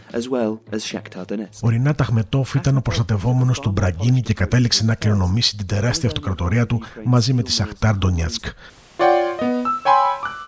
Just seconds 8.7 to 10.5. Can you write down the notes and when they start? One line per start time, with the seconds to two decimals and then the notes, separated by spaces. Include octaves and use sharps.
8.99 F4 C#5 D5 F#5 G5
9.39 B3 D#5
9.65 E6
9.85 C#5 G5 G#5 B5 C6
10.23 D6 F#6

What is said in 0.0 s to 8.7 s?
as well as Shakhtar Donetsk. Ο Ρινάτ Αχμετόφ ήταν ο προστατευόμενος του Μπραγκίνη και κατέληξε να κληρονομήσει την τεράστια αυτοκρατορία του μαζί με τη Σαχτάρ Ντονιάτσκ.